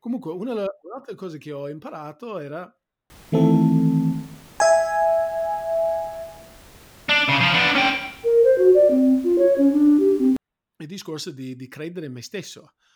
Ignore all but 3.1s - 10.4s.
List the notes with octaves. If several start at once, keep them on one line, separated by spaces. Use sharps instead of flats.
D#3 E3 A3 C4 A4
E5 G#5
D4
C#3
F3
B3 D4
C#4 G5
A#4
C5
F#4
D5
C4
F4
C#5
C#4
D4
G4
C4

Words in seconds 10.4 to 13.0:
il discorso di, di credere in me stesso.